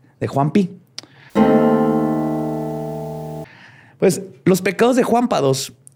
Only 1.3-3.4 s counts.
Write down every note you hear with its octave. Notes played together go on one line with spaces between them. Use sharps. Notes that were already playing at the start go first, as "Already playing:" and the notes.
D#2 A3 C4 D#4